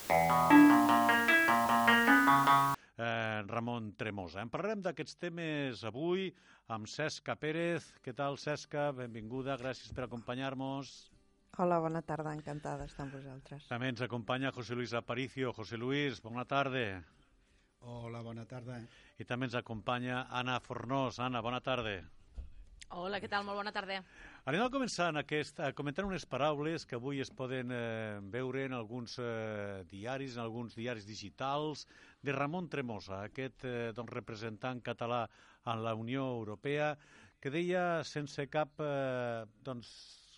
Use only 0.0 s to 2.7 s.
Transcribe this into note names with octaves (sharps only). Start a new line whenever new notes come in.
E2
B2
D4 E4
A#2
A#2
A#3
E4
A#2
A#2
A#3
B3 C#4
C#3
C#3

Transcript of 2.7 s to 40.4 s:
eh, Ramon Tremosa. En parlarem d'aquests temes avui amb Cesca Pérez. Què tal, Cesca? Benvinguda, gràcies per acompanyar-nos. Hola, bona tarda, encantada d'estar amb vosaltres. També ens acompanya José Luis Aparicio. José Luis, bona tarda. Hola, bona tarda. I també ens acompanya Anna Fornós. Anna, bona tarda. Hola, què tal? Molt bona tarda. Anem a començar en aquest, a comentar unes paraules que avui es poden eh, veure en alguns eh, diaris, en alguns diaris digitals, de Ramon Tremosa, aquest eh, doncs, representant català en la Unió Europea, que deia sense cap eh, doncs,